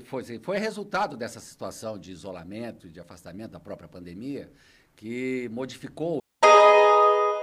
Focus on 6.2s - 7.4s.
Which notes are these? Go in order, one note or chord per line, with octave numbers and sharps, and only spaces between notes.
G#4 B4 D#5 A#5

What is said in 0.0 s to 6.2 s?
foi, foi resultado dessa situação de isolamento e de afastamento da própria pandemia, que modificou